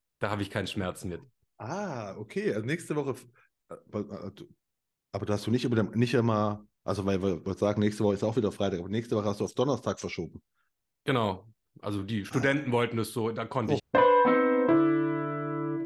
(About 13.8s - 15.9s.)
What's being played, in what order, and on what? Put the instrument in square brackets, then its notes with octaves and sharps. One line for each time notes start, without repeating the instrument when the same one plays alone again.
[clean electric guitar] D4 B4 [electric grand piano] C5
[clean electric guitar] B3 C4 D#4
[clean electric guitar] D3 [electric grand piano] E4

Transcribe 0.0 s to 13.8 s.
Da habe ich keinen Schmerz mit. Ah, okay, also nächste Woche äh, äh, aber da hast du nicht immer, nicht immer, also weil wir sagen, nächste Woche ist auch wieder Freitag, aber nächste Woche hast du auf Donnerstag verschoben. Genau, also die Studenten ah. wollten es so, da konnte okay.